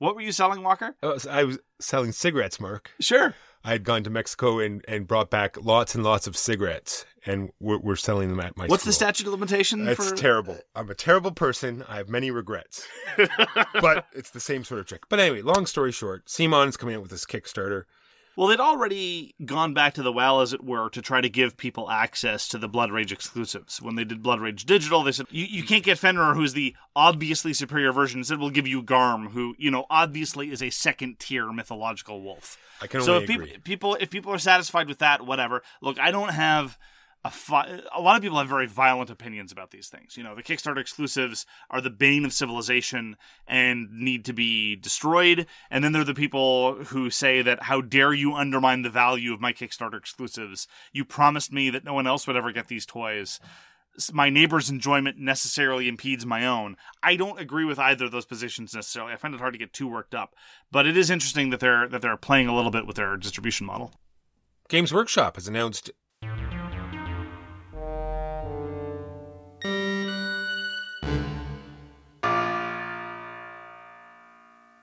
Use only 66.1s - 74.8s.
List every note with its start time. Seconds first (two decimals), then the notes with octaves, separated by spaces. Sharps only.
66.22 A2
66.38 C2
66.51 F3
66.72 F#2
66.93 D#4
67.06 F2
67.74 F1 D#3
68.43 F#2 D3
69.62 G3 A#6
70.08 F#6
71.03 C#2 D3
72.23 A#1 F4 D6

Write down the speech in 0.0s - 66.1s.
What were you selling, Walker? Oh, I was, I was selling cigarettes, Mark. Sure. I had gone to Mexico and, and brought back lots and lots of cigarettes, and we're, we're selling them at my. What's the statute of limitation That's for terrible. I'm a terrible person. I have many regrets. but it's the same sort of trick. But anyway, long story short, CMON's coming out with this Kickstarter. Well, they'd already gone back to the well, as it were, to try to give people access to the Blood Rage exclusives. When they did Blood Rage Digital, they said, you, you can't get Fenrir, who's the obviously superior version. Instead, we'll give you Garm, who, you know, obviously is a second tier mythological wolf. I can so if people, agree. people, if people are satisfied with that, whatever. Look, I don't have a fi- a lot of people have very violent opinions about these things. You know, the Kickstarter exclusives are the bane of civilization and need to be destroyed. And then there are the people who say that how dare you undermine the value of my Kickstarter exclusives? You promised me that no one else would ever get these toys. My neighbor's enjoyment necessarily impedes my own. I don't agree with either of those positions necessarily. I find it hard to get too worked up, but it is interesting that they're that they're playing a little bit with their distribution model. Games Workshop has announced